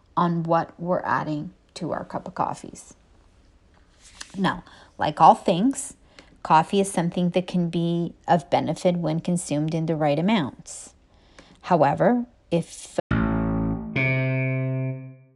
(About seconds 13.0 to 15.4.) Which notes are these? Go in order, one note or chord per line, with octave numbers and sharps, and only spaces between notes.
A1
C3